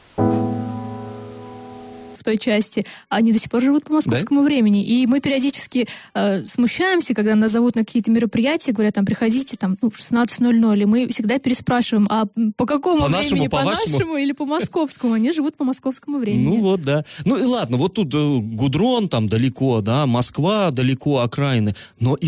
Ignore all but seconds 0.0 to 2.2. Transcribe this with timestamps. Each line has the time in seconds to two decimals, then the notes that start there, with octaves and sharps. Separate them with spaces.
0.18 A2 G#3 B3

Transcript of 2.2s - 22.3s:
в той части они до сих пор живут по московскому да? времени. И мы периодически э, смущаемся, когда нас зовут на какие-то мероприятия, говорят, там, приходите, там, ну, 16.00, и мы всегда переспрашиваем, а по какому по времени, нашему, по, по нашему или по московскому? Они живут по московскому времени. Ну вот, да. Ну и ладно, вот тут э, Гудрон там далеко, да, Москва далеко, окраины, но и